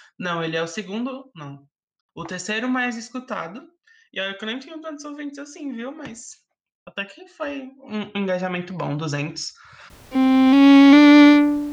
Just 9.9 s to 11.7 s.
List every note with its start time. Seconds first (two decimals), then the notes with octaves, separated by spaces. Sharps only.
10.13 C4
10.53 C#4
10.93 D4